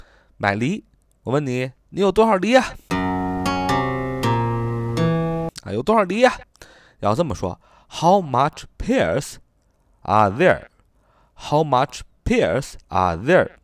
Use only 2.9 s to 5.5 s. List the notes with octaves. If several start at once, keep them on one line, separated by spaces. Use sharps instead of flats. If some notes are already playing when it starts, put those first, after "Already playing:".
F#2
C#4
C3
A#2
E3